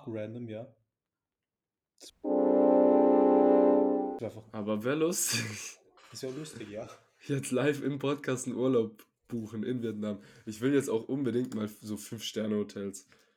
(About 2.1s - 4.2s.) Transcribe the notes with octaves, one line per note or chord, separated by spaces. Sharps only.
G3 C4 D4 F4 G#4 A4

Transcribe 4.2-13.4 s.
wäre einfach, Aber wäre lustig. das wäre lustig, ja. Jetzt live im Podcast einen Urlaub buchen in Vietnam. Ich will jetzt auch unbedingt mal so 5-Sterne-Hotels.